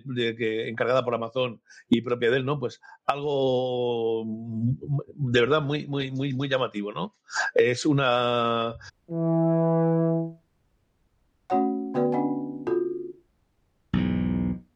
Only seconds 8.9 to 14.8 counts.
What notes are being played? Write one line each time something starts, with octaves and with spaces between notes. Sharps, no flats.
E3
A3 C#4 F#4 C#5 F#5
D3 B3 F#4 B4 D5
C#4 D4 D#5 F#5 G#5
F4 F#4 A4
B1 E2 G#2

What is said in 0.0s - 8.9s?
de, que encargada por Amazon y propia de él, ¿no? Pues algo de verdad muy, muy, muy, muy llamativo, ¿no? Es una.